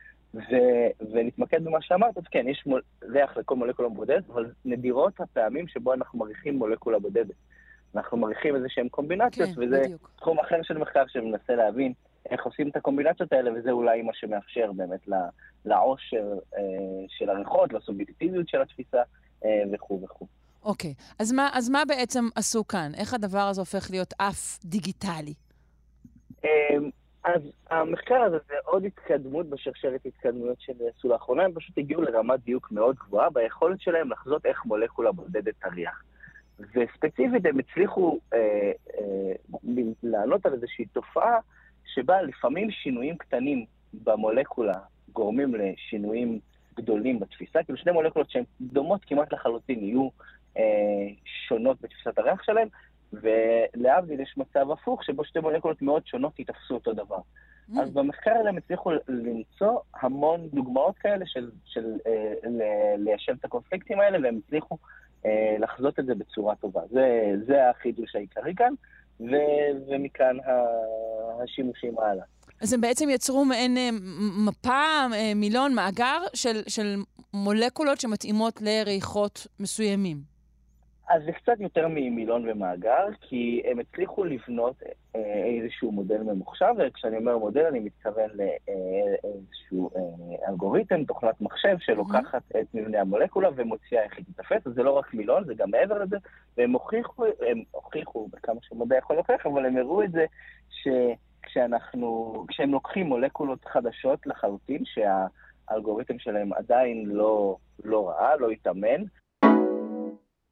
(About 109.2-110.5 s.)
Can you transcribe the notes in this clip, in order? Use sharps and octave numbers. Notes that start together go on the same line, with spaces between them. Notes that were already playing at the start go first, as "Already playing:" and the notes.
G#3 A3 C#4 D#4 F#4 B4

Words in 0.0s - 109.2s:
ו- ונתמקד במה שאמרת, אז כן, יש מול, ריח לכל מולקולה בודדת, אבל נדירות הפעמים שבו אנחנו מריחים מולקולה בודדת. אנחנו מריחים איזה שהן קומבינציות, כן, וזה בדיוק. תחום אחר של מחקר שמנסה להבין איך עושים את הקומבינציות האלה, וזה אולי מה שמאפשר באמת לעושר אה, של הריחות, לסובייקטיביות של התפיסה אה, וכו' וכו'. אוקיי, אז מה, אז מה בעצם עשו כאן? איך הדבר הזה הופך להיות אף דיגיטלי? אה, אז המחקר הזה זה עוד התקדמות בשרשרת התקדמויות שנעשו לאחרונה, הם פשוט הגיעו לרמת דיוק מאוד גבוהה ביכולת שלהם לחזות איך מולקולה בודדת הריח. וספציפית הם הצליחו אה, אה, לענות על איזושהי תופעה שבה לפעמים שינויים קטנים במולקולה גורמים לשינויים גדולים בתפיסה, כאילו שני מולקולות שהן דומות כמעט לחלוטין יהיו אה, שונות בתפיסת הריח שלהם, ולהבדיל יש מצב הפוך שבו שתי מולקולות מאוד שונות יתפסו אותו דבר. Mm. אז במחקר הזה הם הצליחו למצוא המון דוגמאות כאלה של, של אה, ליישב את הקונפליקטים האלה, והם הצליחו לחזות את זה בצורה טובה. זה, זה החידוש העיקרי כאן, ו, ומכאן השימושים הלאה. אז הם בעצם יצרו מעין אה, מפה, אה, מילון, מאגר של, של מולקולות שמתאימות לריחות מסוימים. אז זה קצת יותר ממילון ומאגר, כי הם הצליחו לבנות אה, איזשהו מודל ממוחשב, וכשאני אומר מודל אני מתכוון לאיזשהו אה, אלגוריתם, תוכנת מחשב, שלוקחת את מבנה המולקולה ומוציאה איך היא תתפס, אז זה לא רק מילון, זה גם מעבר לזה, והם הוכיחו, הם הוכיחו, בכמה שמדע יכול להוכיח, אבל הם הראו את זה שכשאנחנו, כשהם לוקחים מולקולות חדשות לחלוטין, שהאלגוריתם שלהם עדיין לא, לא ראה, לא התאמן,